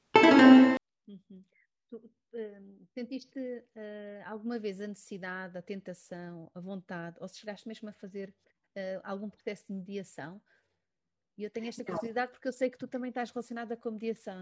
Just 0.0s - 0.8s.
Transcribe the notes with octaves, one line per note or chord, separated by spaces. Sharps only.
A4
E4
C#4
C4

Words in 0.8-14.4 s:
Uhum. Tu, uh, sentiste uh, alguma vez a necessidade, a tentação, a vontade, ou se chegaste mesmo a fazer uh, algum processo de mediação? E eu tenho esta curiosidade porque eu sei que tu também estás relacionada com mediação,